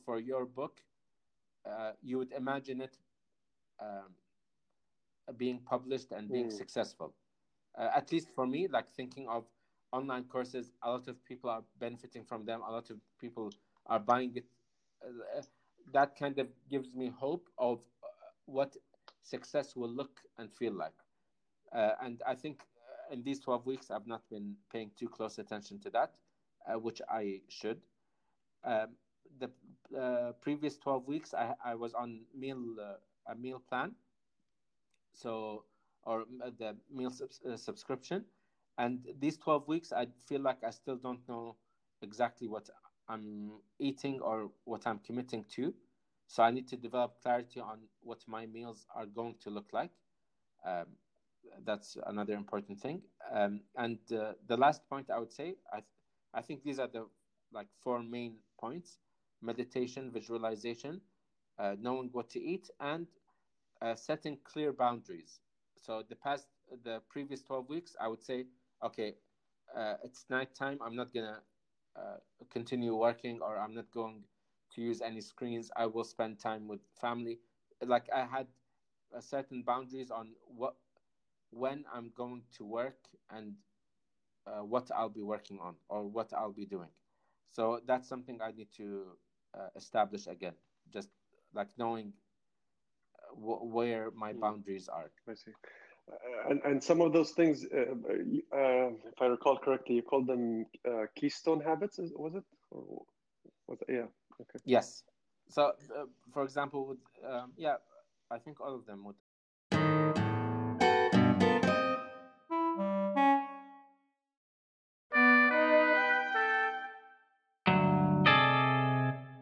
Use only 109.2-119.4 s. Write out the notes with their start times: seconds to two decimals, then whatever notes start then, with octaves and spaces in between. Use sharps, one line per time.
109.72 A2 D#3
110.16 E2 A2
110.80 F#4 A4 B4 F#5 G5
111.12 G2 B2
111.40 B3 F4 A4 A#4
111.63 C4 D#5
112.51 E4
112.77 G3
113.16 C#4
115.13 B3 D5
115.51 D#4 B4
115.96 G5
116.35 A4
117.67 D2 G2 F#3
118.26 C3 G#4 A4 D5 D#5